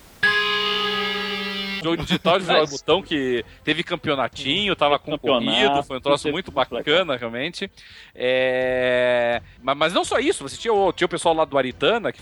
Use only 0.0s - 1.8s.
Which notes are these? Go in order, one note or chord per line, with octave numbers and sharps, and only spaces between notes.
G3 G#4 C6 G#6